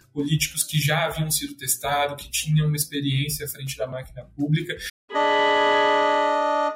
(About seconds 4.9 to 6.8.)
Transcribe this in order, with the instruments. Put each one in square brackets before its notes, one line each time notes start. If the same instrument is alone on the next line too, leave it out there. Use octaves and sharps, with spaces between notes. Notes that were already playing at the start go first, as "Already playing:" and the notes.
[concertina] D4 D#5 [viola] G#4 B5